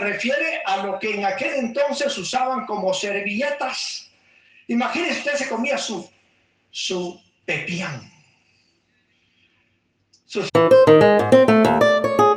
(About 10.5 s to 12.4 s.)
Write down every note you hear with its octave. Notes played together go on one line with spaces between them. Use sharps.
E3
C5
D#3
G#3
G#2
C4
A3
D#2
D5
C#5
G#4